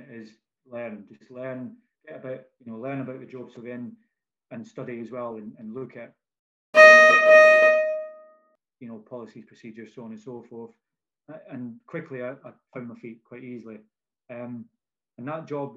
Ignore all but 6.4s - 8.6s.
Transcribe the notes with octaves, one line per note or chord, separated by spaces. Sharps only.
D#5
D#5